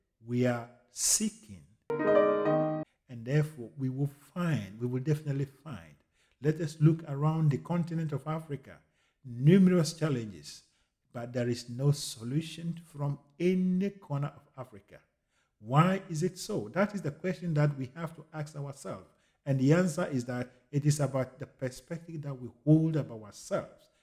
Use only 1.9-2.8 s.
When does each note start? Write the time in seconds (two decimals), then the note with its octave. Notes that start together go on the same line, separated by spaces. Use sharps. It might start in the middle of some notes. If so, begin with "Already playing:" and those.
Already playing: D3 A#4
1.99 D#4
2.04 G#3 D#5
2.15 D5
2.45 D#3 D#5